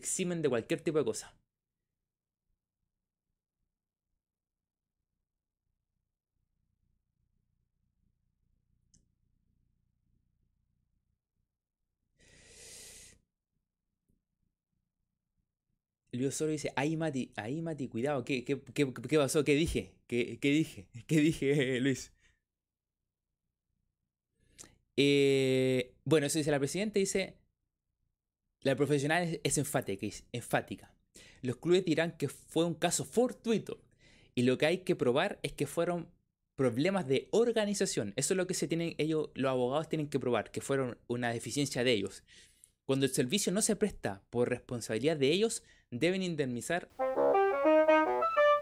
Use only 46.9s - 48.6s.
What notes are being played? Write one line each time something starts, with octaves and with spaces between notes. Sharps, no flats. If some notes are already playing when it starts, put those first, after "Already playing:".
C4
C#2
G4
C#4
D#4
D#4
B2
E6
D5